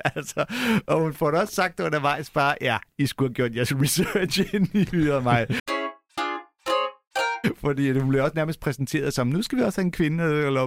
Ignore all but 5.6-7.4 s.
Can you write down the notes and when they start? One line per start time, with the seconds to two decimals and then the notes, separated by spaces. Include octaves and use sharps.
5.68 C#4 E4 G#4 C#5
6.18 D4 F4 G#4
6.66 C4 F4 G#4 C#5
7.16 F4 A#4 D5 G5